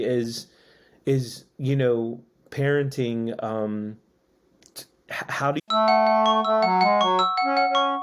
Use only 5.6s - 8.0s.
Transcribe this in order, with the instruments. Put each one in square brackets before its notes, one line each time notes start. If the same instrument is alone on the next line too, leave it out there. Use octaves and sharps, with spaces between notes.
[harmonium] A3 [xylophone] E6
[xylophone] F#5
F#5
C#6
[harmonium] A3 [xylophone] E6
[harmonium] F#3 [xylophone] F#5
[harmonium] G#3 [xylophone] F#5
[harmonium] F#3 [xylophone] C#6
[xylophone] E6
F#5
[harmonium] C#4
[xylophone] F#5
[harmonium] C#4
[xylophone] C#6